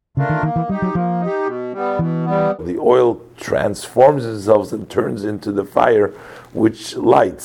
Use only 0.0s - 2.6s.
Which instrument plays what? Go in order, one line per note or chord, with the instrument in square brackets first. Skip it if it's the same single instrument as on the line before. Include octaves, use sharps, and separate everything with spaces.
[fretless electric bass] C#3 [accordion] A3 D4 F4 A#4
[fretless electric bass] D#3
[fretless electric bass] D#3 [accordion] A#3
[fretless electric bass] E3
[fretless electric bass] G3 [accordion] D#4
[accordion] G4
[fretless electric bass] F#3
[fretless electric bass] F3 [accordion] A#3
[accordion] D#4
G4
B2
G3 B3
[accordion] B2 [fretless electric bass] E3
[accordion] G3 B3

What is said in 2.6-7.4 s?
The oil transforms itself and turns into the fire which lights.